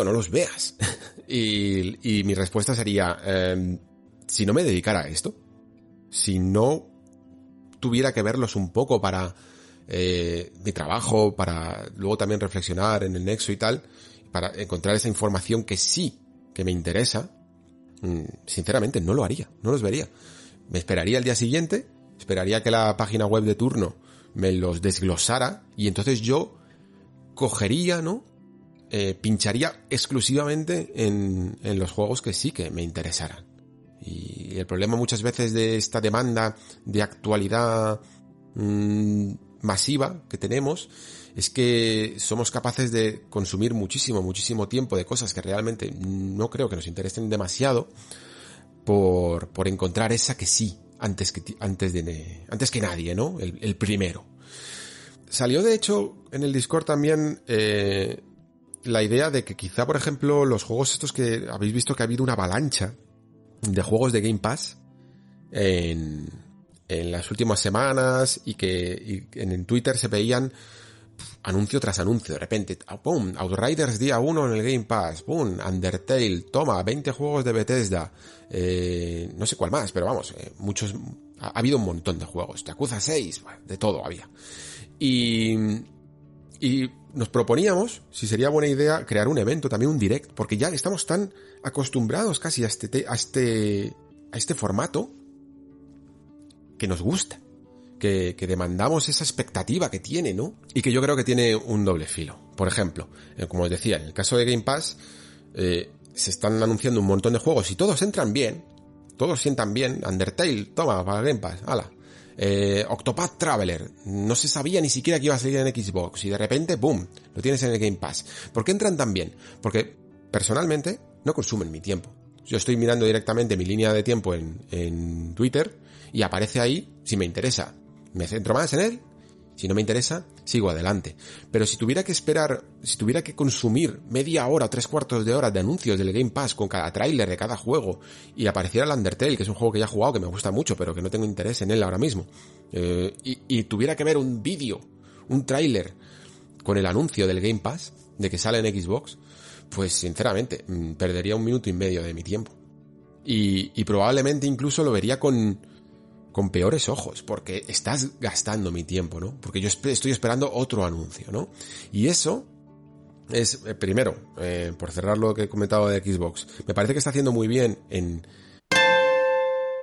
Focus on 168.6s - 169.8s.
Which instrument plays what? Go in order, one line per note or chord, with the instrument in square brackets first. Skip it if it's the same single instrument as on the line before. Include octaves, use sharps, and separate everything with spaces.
[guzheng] C5 A5